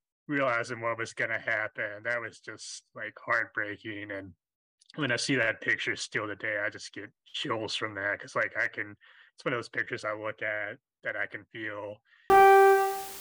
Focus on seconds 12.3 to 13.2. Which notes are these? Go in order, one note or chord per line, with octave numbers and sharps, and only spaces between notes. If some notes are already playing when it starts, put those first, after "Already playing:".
Already playing: G4